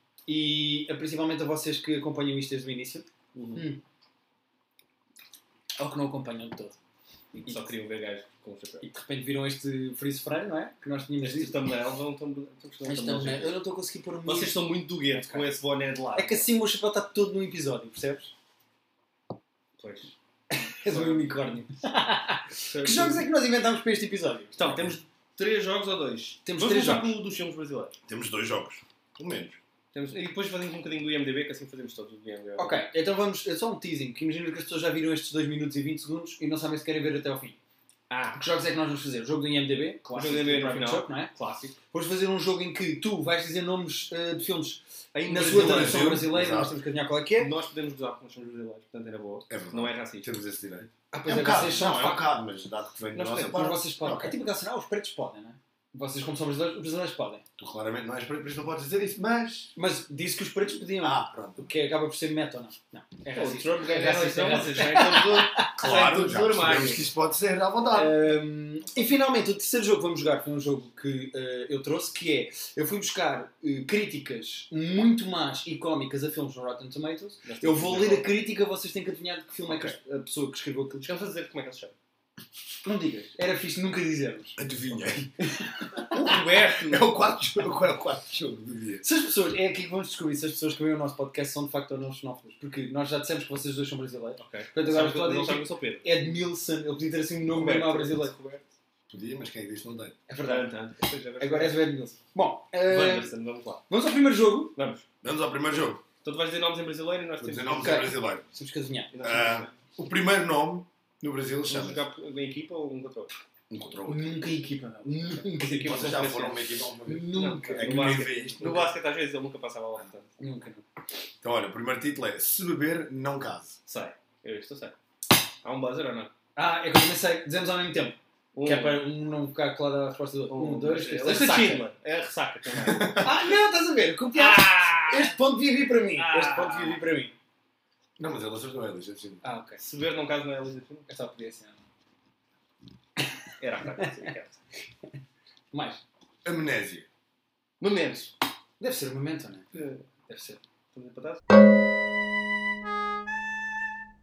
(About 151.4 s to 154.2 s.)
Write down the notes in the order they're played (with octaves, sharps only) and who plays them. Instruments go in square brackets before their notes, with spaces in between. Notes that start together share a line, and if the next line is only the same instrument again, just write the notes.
[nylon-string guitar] G#3 [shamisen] C5 C#5 [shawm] B5
[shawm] G#4
A5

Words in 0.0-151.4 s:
e principalmente a vocês que acompanham isto desde o início Uhum. ou que não acompanham de todo. E que só queriam ver gajos com o chapéu. E de repente viram este freeze frame, não é? Que nós tínhamos Este dito. thumbnail eu não estou a conseguir pôr o meu. Vocês são muito do gueto com esse boné de lado. É que assim o meu chapéu está todo no episódio, percebes? Pois. És um unicórnio. Que jogos é que nós inventámos para este episódio? Então, temos três jogos ou dois? Temos Vamos três jogos. com o dos filmes brasileiros. Temos dois jogos. Pelo menos. Temos... E depois fazemos um bocadinho do IMDB, que assim fazemos todos do IMDB. Ok, então vamos. É só um teasing, que imagino que as pessoas já viram estes 2 minutos e 20 segundos e não sabem se querem ver até ao fim. Ah, Que jogos é que nós vamos fazer? O jogo do IMDB, o jogo do IMDB no Private final. Joke, não é? Clássico. Vamos fazer um jogo em que tu vais dizer nomes eh, de filmes Em na Brasil, sua tradução Brasil, brasileira, exato. nós temos que adivinhar qual é que é. Nós podemos gozar porque nós somos brasileiros, portanto era boa. É verdade. Não é racista. Temos esse direito. Ah, É pois um é, bocado, vocês são não, é um bocado, mas dado que vem da Nós nossa podemos, Mas parte. vocês podem. É tipo aquela cena, ah, os pretos podem, não é? Vocês, como são brasileiros, os brasileiros podem. Tu claramente não és preto, por isso não podes dizer isso, mas. Mas disse que os pretos podiam. Ah, pronto. O que acaba por ser meta ou não? Não. É Pô, o racista. Trump É racista, é racista. todos do- Claro, já percebemos que isto pode ser à vontade. Um, e finalmente, o terceiro jogo que vamos jogar foi um jogo que uh, eu trouxe, que é, eu fui buscar uh, críticas muito más e cómicas a filmes no Rotten Tomatoes. Eu vou ler a crítica, vocês têm que adivinhar de que filme é Ok. que a pessoa que escreveu aquilo. A dizer como é que ele se chama. Não digas, era fixe nunca dizermos. Adivinhei. O Roberto! É o quarto jogo, é o quarto jogo do dia. Se as pessoas, é aqui que vamos descobrir se as pessoas que veem o nosso podcast são de facto ou não xenófobos, porque nós já dissemos que vocês dois são brasileiros. Ok. Portanto, agora podem não dizer sou Pedro. Edmilson, ele podia ter assim um nome ao brasileiro. Roberto. Podia, mas quem é que disse não tem? É verdade. Tanto, tanto. Agora és o Edmilson. Bom, uh, vamos lá. vamos ao primeiro jogo. Vamos. Vamos ao primeiro jogo. Então tu vais dizer nomes em brasileiro e nós Vou temos dizer nomes Ok. em brasileiro. Temos que adivinhar. Temos- O primeiro nome no Brasil chama jogar em equipa ou um contra outro? um contra outro. Nunca equipa, não. Nunca já foram uma equipa alguma vez? Nunca. É que No ninguém basquete- vê isto. No basquete às vezes ele nunca passava lá. Portanto. Nunca. Então, olha, o primeiro título é Se beber, não case. Sei. Eu isto eu sei. Há um buzzer ou não? Ah, é que eu sei. Dizemos ao mesmo tempo. Um, Que é para um não ficar colado à resposta do outro. Um, dois, três, Lista ressaca. Schindler. É a ressaca também. Ah, não, estás a ver? Copiar. ah! Este ponto devia vir para mim. Ah. Este ponto devia vir para mim. Não, mas ele acertou, é deixa de ser. Ah, ok. Se ver não caso não é Lista Schindler. É só podia ser. Era a ressaca. sim, era. Mais. Amnésia. Momentos. Deve ser o momento, não é? Deve ser. Estamos empatados?